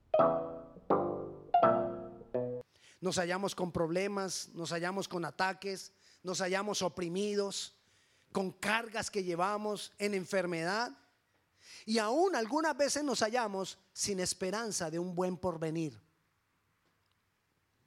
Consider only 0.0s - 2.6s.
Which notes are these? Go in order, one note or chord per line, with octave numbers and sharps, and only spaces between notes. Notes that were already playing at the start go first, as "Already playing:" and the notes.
D#5
E2 C#3 E3 E5
G1 G2 D3 F3
F5
C2 A#2 F3 E5
B2